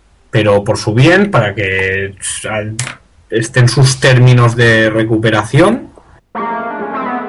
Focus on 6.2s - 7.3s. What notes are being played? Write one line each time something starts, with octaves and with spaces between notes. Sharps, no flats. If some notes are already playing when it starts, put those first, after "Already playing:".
A3
G#3 A#3
A3
G#3
D4
G#3 C#4
A3 C4
G#3 B3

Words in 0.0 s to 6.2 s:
pero por su bien para que al- esté en sus términos de recuperación